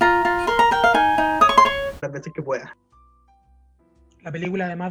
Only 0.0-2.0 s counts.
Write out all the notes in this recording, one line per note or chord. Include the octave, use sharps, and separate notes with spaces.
F4 A#5
F4
A#4 C6
A#5
A#4 G5
F5
D#4 G#5
D#4
C#5 D#6
C#6
C6
C#5 C#6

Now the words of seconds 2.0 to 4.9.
las veces que pueda. La película, además